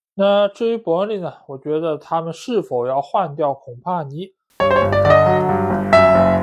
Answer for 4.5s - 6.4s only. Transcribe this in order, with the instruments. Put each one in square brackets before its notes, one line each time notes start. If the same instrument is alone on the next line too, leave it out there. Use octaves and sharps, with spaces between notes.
[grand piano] G2 C#5
C5
C#5
G1
D5
D3 D5
D#5
F#3
G2
G1
F#2 E5
F#1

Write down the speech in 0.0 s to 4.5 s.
那至于伯恩利呢？我觉得他们是否要换掉孔帕尼？